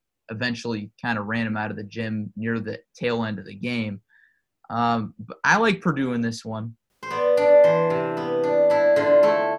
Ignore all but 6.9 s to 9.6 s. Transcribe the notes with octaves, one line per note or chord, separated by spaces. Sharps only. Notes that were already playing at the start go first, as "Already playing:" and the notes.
C5
B3 D5
D4 D5
E3 C5
C3
B3
D4
D4 E4
D3 F4
A3 E4